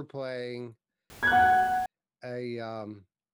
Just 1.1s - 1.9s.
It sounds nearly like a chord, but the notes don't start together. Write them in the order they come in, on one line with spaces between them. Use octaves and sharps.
G#6 F#6 F#5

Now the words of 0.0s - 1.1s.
playing